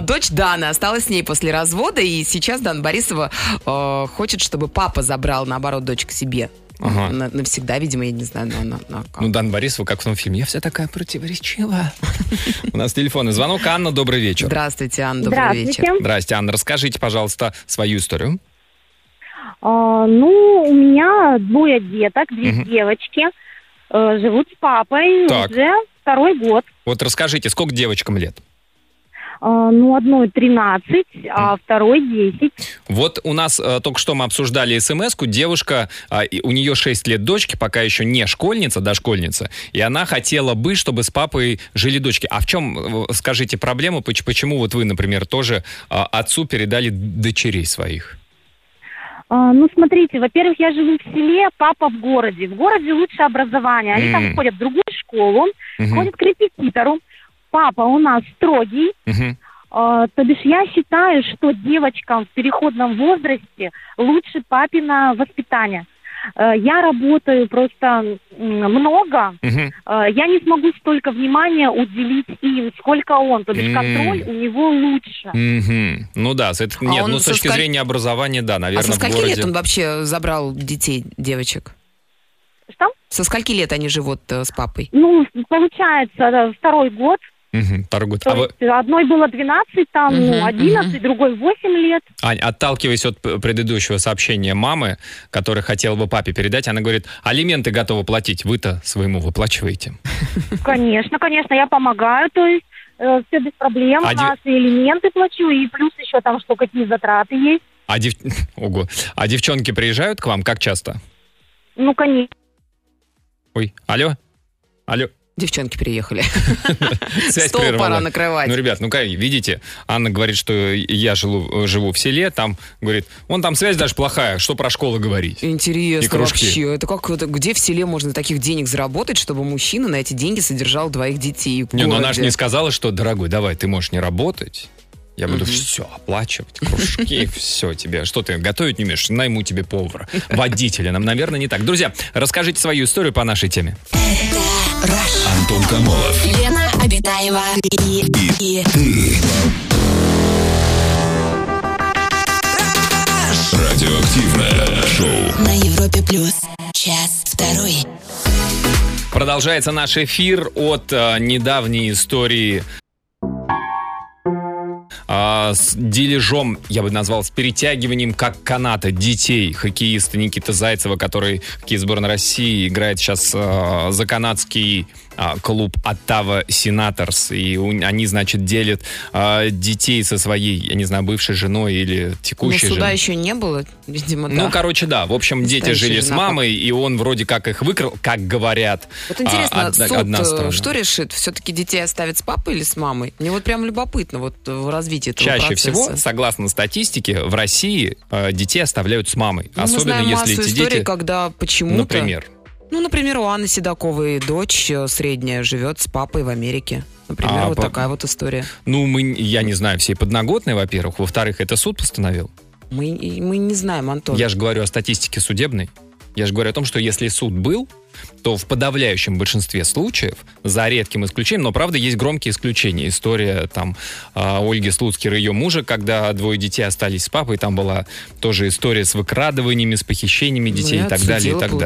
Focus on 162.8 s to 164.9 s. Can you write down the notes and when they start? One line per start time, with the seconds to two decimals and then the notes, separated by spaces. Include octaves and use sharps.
163.23 C2
163.49 G5 A5 A#5 C6 C#6 G#6
164.26 F3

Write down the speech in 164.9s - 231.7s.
э, с дележом, я бы назвал, с перетягиванием как каната детей. Хоккеиста Никита Зайцева, который хоккей сборной России играет сейчас э, за канадский клуб Оттава Сенаторс. И они, значит, делят э, детей со своей, я не знаю, бывшей женой или Ну, текущей суда женой. еще не было, видимо, Ну, да. короче, да. В общем, дети Настоящая жили с мамой, и он вроде как их выкрал, как говорят. Вот интересно, а, одна- суд одна э, сторона. что решит? Все-таки детей оставят с папой или с мамой? Мне вот прям любопытно вот э, в развитии этого Чаще процесса. всего, согласно статистике, в России э, детей оставляют с мамой. Ну, Мы Особенно знаем если массу эти историй, дети, когда почему-то... например, Ну, например, у Анны Седоковой дочь э, средняя живет с папой в Америке. Например, А, вот по- такая вот история. ну, мы, я не знаю, все подноготные, во-первых. Во-вторых, это суд постановил. Мы, мы не знаем, Антон. Я же говорю о статистике судебной. Я же говорю о том, что если суд был, то в подавляющем большинстве случаев, за редким исключением, но правда есть громкие исключения. История там а, Ольги Слуцкер и ее мужа, когда двое детей остались с папой, там была тоже история с выкрадываниями, с похищениями Ну, детей и так далее, и отсудила, так далее.